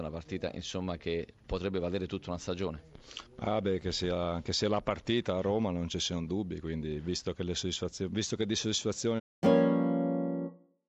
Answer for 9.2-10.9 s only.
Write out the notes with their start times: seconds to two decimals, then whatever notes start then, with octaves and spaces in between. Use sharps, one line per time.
9.43 F3 G3 A#3 C#4 B4 C#5